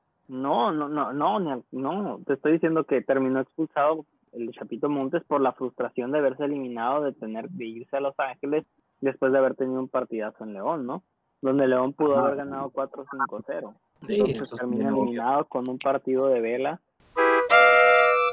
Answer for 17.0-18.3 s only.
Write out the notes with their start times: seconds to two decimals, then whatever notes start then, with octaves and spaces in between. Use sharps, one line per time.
17.17 E4 G4 G#4 B4
17.50 B4 D#5 F5 D6 E6